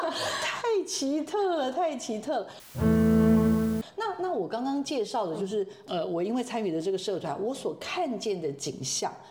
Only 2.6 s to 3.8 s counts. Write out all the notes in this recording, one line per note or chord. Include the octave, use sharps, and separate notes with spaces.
E2 A3